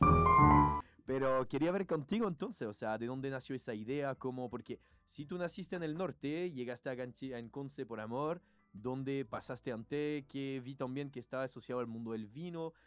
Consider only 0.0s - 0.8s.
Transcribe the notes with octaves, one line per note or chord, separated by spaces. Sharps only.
E1 D6
C6
D2 D3
B5